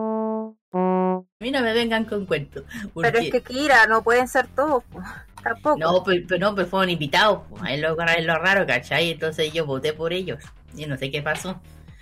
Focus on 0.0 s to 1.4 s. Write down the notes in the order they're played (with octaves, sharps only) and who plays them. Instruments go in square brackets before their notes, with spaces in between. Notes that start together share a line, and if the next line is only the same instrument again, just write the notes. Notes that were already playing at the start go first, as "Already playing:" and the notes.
Already playing: [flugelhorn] A3
F#3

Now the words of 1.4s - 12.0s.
mí no me vengan con cuentos. Pero es que Kira, no pueden ser todos, tampoco. No, pero, no, pero fueron invitados, es lo, es lo raro, ¿cachai? Entonces yo voté por ellos. Yo no sé qué pasó.